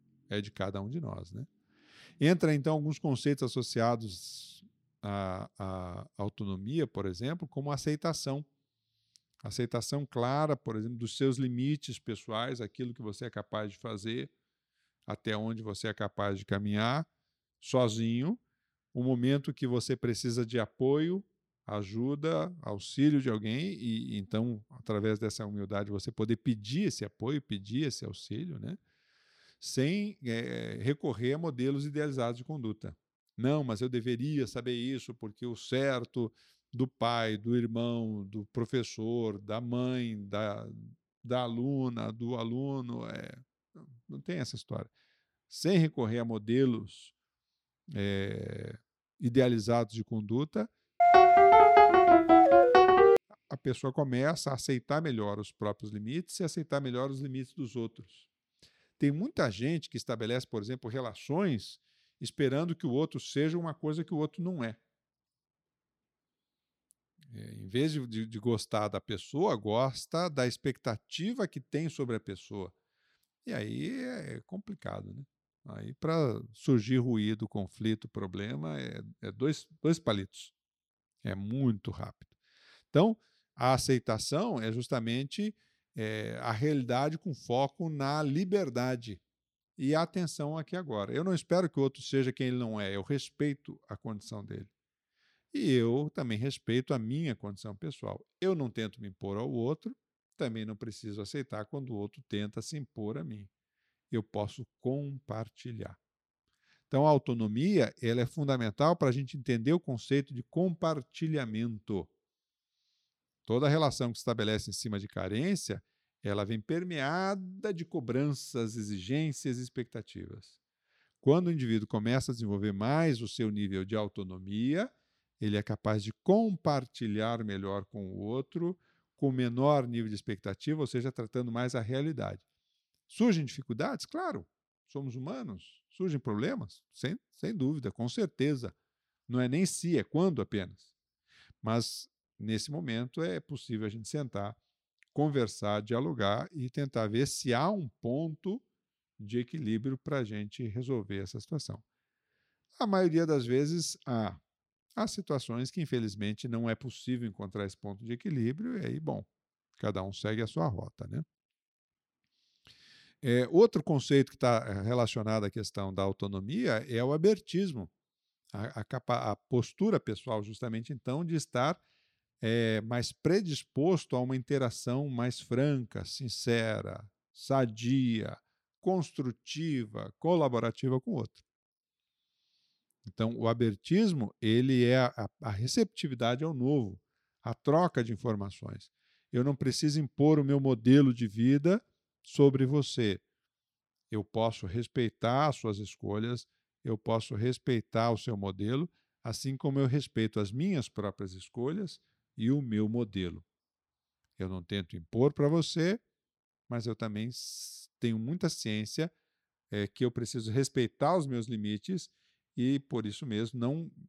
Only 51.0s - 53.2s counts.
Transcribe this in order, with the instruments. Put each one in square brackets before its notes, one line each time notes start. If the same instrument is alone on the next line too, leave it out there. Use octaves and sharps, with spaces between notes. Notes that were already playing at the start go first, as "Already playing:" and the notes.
Already playing: [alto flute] F5
[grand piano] F#4
G4
A4
G#4
G#4
F4
F#4
F4
E4
[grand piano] E4 [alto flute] F#5
[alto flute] C#5
[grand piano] F4
[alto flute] B4
[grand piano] F#4
F#4
[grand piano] G4 [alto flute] A#4